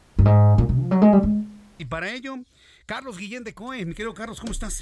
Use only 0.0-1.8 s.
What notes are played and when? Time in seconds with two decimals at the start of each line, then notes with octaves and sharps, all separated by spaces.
0.19 G2
0.25 G#2
0.58 A#2
0.69 B2
0.80 F3
0.91 F#3
1.02 G#3
1.13 G3
1.23 G#3